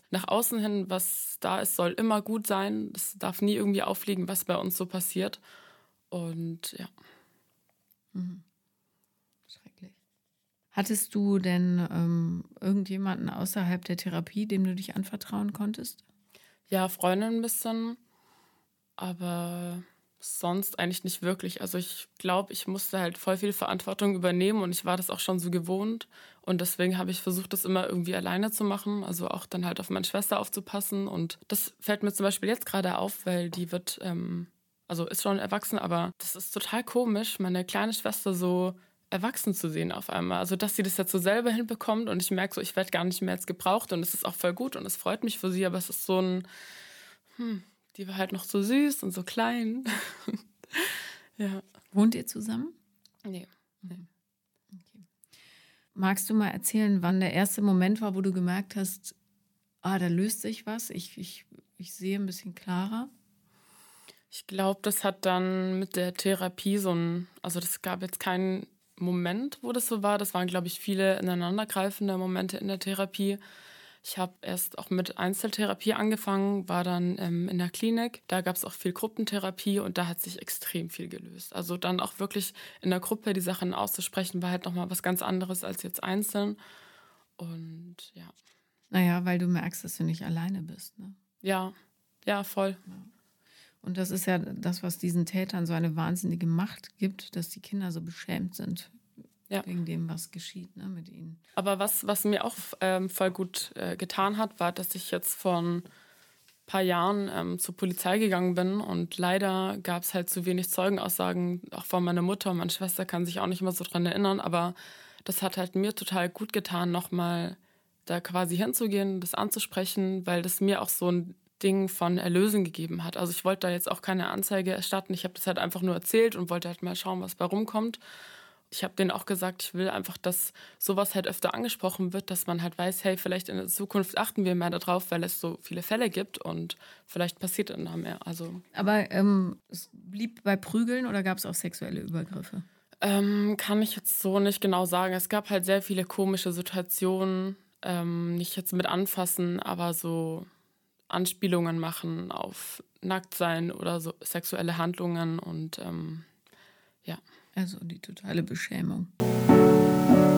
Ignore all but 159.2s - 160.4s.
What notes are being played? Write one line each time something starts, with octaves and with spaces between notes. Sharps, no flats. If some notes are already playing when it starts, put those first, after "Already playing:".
Already playing: B2 F#3 A3
D3 F#3 A3 F#4 A4
D3 F#3 D4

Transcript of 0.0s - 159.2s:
nach außen hin, was da ist, soll immer gut sein. Es darf nie irgendwie auffliegen, was bei uns so passiert. Und ja. Mhm. Schrecklich. Hattest du denn ähm, irgendjemanden außerhalb der Therapie, dem du dich anvertrauen konntest? Ja, Freundin ein bisschen, aber sonst eigentlich nicht wirklich. Also ich glaube, ich musste halt voll viel Verantwortung übernehmen und ich war das auch schon so gewohnt. Und deswegen habe ich versucht, das immer irgendwie alleine zu machen. Also auch dann halt auf meine Schwester aufzupassen. Und das fällt mir zum Beispiel jetzt gerade auf, weil die wird, ähm, also ist schon erwachsen, aber das ist total komisch, meine kleine Schwester so erwachsen zu sehen auf einmal. Also dass sie das jetzt so selber hinbekommt und ich merke so, ich werde gar nicht mehr jetzt gebraucht und es ist auch voll gut und es freut mich für sie, aber es ist so ein, hm, die war halt noch so süß und so klein. ja. Wohnt ihr zusammen? Nee. nee. Okay. Magst du mal erzählen, wann der erste Moment war, wo du gemerkt hast, ah, da löst sich was, ich, ich, ich sehe ein bisschen klarer? Ich glaube, das hat dann mit der Therapie so ein, also das gab jetzt keinen Moment, wo das so war. Das waren, glaube ich, viele ineinandergreifende Momente in der Therapie. Ich habe erst auch mit Einzeltherapie angefangen, war dann ähm, in der Klinik. Da gab es auch viel Gruppentherapie und da hat sich extrem viel gelöst. Also dann auch wirklich in der Gruppe die Sachen auszusprechen, war halt nochmal was ganz anderes als jetzt einzeln. Und ja. Naja, weil du merkst, dass du nicht alleine bist. Ne? Ja, ja, voll. Ja. Und das ist ja das, was diesen Tätern so eine wahnsinnige Macht gibt, dass die Kinder so beschämt sind ja. wegen dem, was geschieht ne, mit ihnen. Aber was, was mir auch ähm, voll gut äh, getan hat, war, dass ich jetzt vor ein paar Jahren ähm, zur Polizei gegangen bin und leider gab es halt zu wenig Zeugenaussagen, auch von meiner Mutter und meine Schwester kann sich auch nicht mehr so dran erinnern, aber das hat halt mir total gut getan, nochmal da quasi hinzugehen, das anzusprechen, weil das mir auch so ein Ding von Erlösen gegeben hat. Also ich wollte da jetzt auch keine Anzeige erstatten. Ich habe das halt einfach nur erzählt und wollte halt mal schauen, was bei rumkommt ich habe denen auch gesagt, ich will einfach, dass sowas halt öfter angesprochen wird, dass man halt weiß, hey, vielleicht in der Zukunft achten wir mehr darauf, weil es so viele Fälle gibt und vielleicht passiert dann da mehr. Also. Aber ähm, es blieb bei Prügeln oder gab es auch sexuelle Übergriffe? Ähm, kann ich jetzt so nicht genau sagen. Es gab halt sehr viele komische Situationen, ähm, nicht jetzt mit anfassen, aber so Anspielungen machen auf Nacktsein oder so sexuelle Handlungen und ähm, ja. Also die totale Beschämung.